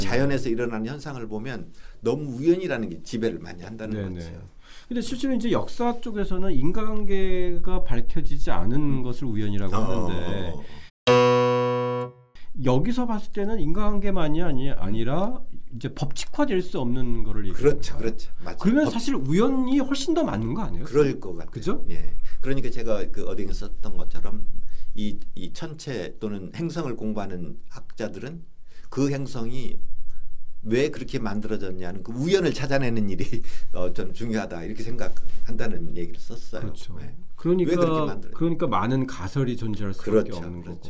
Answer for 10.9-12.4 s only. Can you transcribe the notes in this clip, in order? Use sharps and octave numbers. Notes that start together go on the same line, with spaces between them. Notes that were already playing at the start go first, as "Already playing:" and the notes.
B2